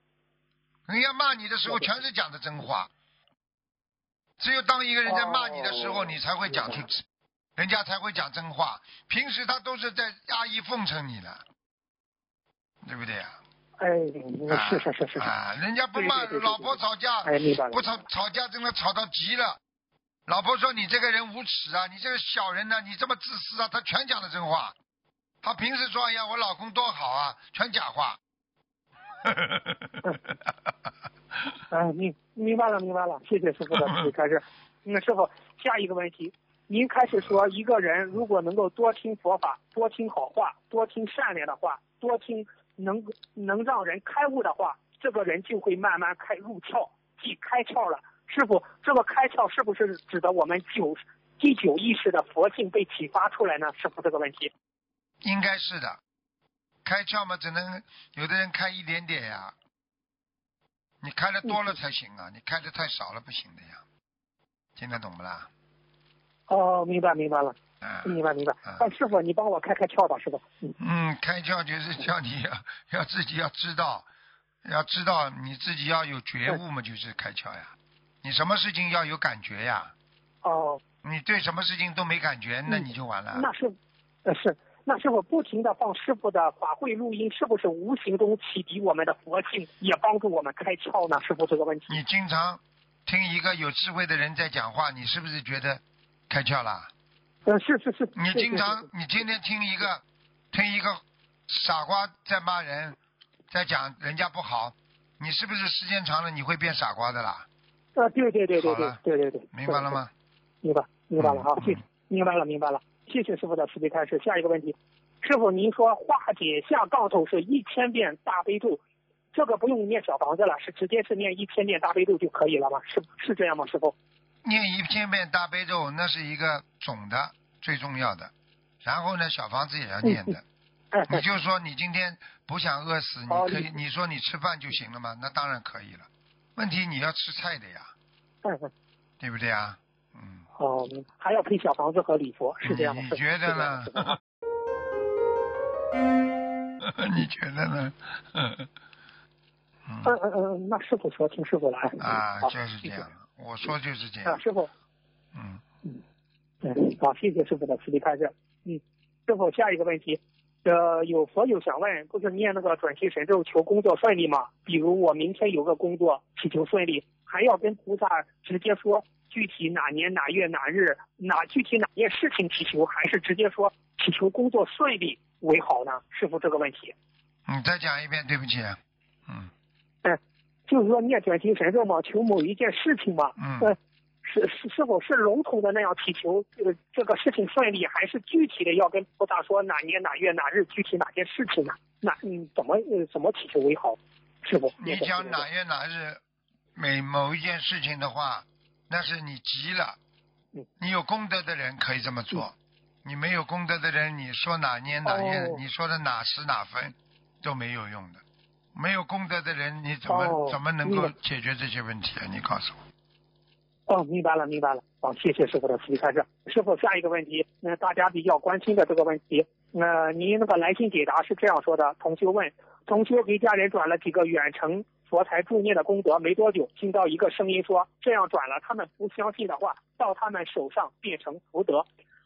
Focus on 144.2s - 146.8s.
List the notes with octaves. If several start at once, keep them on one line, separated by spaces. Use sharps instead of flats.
A#4
C5
G#4
A#4
C5
C#5
D#5
C4 F5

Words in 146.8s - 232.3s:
你觉得呢？嗯嗯嗯嗯，那师傅说，听师傅的。哎啊，就是这样。我说就是这啊，样。师傅，嗯，嗯，好，谢谢师傅的慈悲开示。嗯，师傅，下一个问题，呃，有佛友想问，不是念那个转期神咒求工作顺利吗？比如我明天有个工作，祈求顺利，还要跟菩萨直接说具体哪年哪月哪日哪具体哪件事情祈求，还是直接说祈求工作顺利为好呢？师傅这个问题，你再讲一遍，对不起。嗯嗯，就是说念转心神咒嘛，求某一件事情嘛，嗯呃，是是是否是笼统的那样祈求这个这个事情顺利，还是具体的要跟菩萨说哪年哪月哪日具体哪件事情呢？那嗯怎么呃怎么祈求为好？师傅，你讲哪月哪日每某一件事情的话，那是你急了嗯。你有功德的人可以这么做，你没有功德的人，你说哪年哪月，哦你说的哪时哪分都没有用的。没有功德的人，你怎么、哦怎么能够解决这些问题啊？你告诉我。哦，明白了，明白了。好，谢谢师傅的慈悲开示。师傅，下一个问题，那、大家比较关心的这个问题，呃，您那个来信解答是这样说的：同修问，同修给家人转了几个远程佛台助念的功德，没多久，听到一个声音说，这样转了，他们不相信的话，到他们手上变成福德，